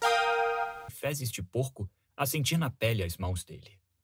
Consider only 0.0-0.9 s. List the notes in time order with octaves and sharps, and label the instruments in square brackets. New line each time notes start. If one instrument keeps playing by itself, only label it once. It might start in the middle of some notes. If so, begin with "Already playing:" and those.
[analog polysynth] A#4 F5 G5 D#6